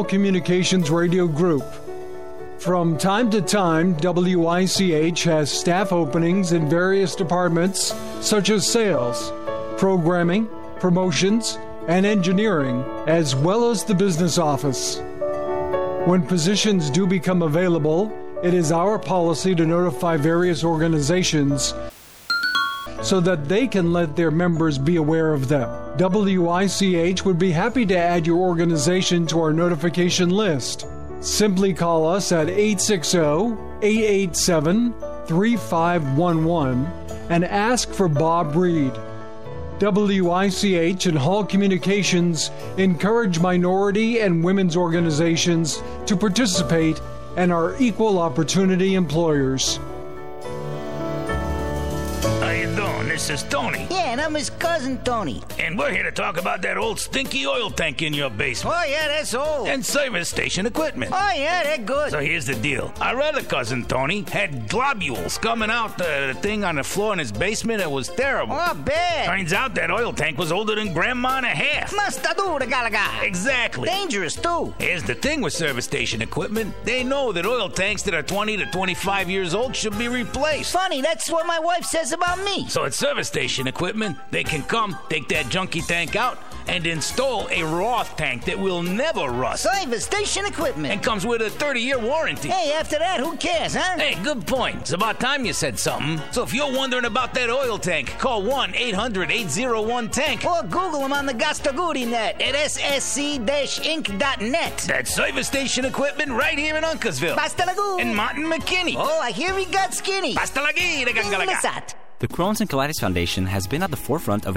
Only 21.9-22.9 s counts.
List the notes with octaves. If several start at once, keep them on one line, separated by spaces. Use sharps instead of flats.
F6
F#6
C#6 F6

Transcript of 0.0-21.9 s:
Communications Radio Group. From time to time, WICH has staff openings in various departments such as sales, programming, promotions, and engineering, as well as the business office. When positions do become available, it is our policy to notify various organizations